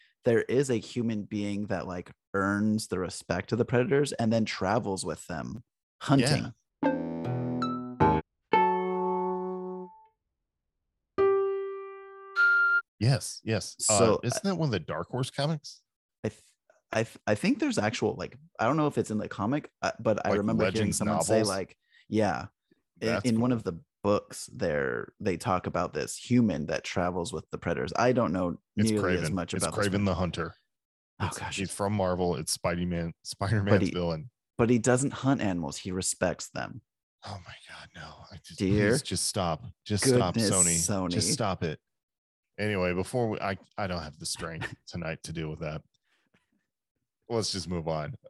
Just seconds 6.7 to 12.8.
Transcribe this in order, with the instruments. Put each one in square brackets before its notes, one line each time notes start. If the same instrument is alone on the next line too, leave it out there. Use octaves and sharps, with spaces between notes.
[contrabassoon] E2 [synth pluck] C#4 D4 C5
[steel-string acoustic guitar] B2
[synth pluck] E6
[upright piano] D#2 [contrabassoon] C3 [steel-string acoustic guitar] G#3 C#5
[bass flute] F#3 [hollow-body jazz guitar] A4
[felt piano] G4
[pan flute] F6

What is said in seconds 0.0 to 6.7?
there is a human being that like earns the respect of the predators and then travels with them hunting.